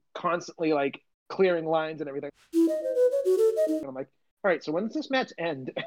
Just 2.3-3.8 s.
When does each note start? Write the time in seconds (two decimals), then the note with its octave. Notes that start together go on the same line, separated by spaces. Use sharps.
2.54 E4
2.69 D#5
2.83 C5
2.95 B4
3.12 C#5
3.25 F#4
3.38 A4
3.56 D#5
3.68 D#4